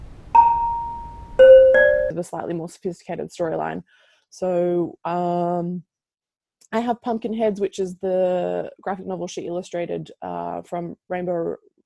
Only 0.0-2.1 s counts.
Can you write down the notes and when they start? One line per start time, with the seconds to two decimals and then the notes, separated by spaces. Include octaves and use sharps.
0.35 A#5
1.39 C5
1.74 D5